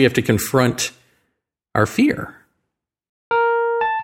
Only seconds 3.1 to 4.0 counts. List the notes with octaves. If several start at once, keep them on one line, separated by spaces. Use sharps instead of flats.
A#4
A5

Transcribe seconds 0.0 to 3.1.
have to confront our fear.